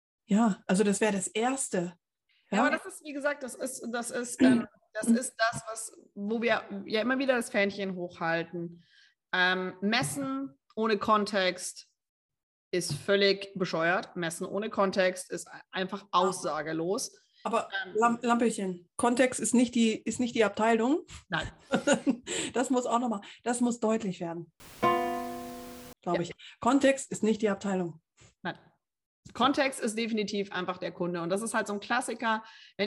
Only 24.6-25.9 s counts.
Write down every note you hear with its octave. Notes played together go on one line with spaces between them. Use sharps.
B3 F4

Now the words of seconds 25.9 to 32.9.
glaube ja. ich. Kontext ist nicht die Abteilung. Nein. Kontext ist definitiv einfach der Kunde. Und das ist halt so ein Klassiker, wenn